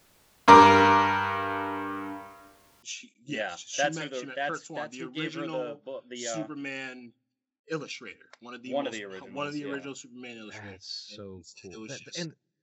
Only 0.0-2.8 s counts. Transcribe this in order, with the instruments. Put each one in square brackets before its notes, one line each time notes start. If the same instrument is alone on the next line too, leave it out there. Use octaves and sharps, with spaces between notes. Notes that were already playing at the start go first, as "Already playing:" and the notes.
[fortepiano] G2 A#4 D6